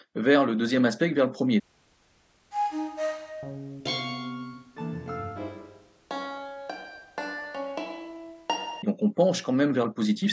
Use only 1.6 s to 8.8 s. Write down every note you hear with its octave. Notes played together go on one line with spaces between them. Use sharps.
G#5
D#4
D#5
C#3
C3 B3 F5 C6 C#6
D3 E3 A#3 A5 A6
F2 C3 F3
A3 F5 E6
G2
G3 G#3 D#4 E4 C5
C#4
G5
D4
C#4
E4
A#5